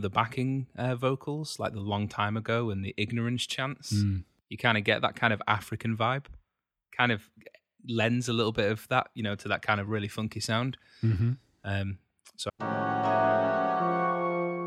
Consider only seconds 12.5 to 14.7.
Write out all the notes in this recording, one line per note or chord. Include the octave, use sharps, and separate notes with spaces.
A2 D#3 F3 G#3 C#4 F#4 G4 F#5
G#4 A#4 E5
F3 C#6